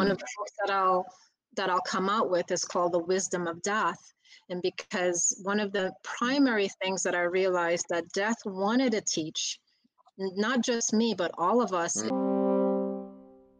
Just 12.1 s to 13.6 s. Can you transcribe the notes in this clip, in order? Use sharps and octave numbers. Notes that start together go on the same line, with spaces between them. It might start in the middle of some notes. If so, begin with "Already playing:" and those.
Already playing: G3 C4